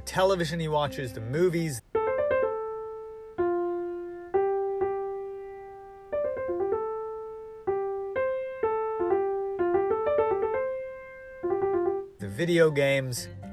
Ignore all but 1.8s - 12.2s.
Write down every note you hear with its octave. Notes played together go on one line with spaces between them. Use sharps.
A4
C5
D5
C5
A4
F4
G4
G4
D5
C5
C5
F4
G4
A4
G4
C5
A4
F4
G4
F4
G4
A4
D5
A4
G4
A4
C5
F4
G4
G4
F4
G4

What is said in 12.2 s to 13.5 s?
the video games,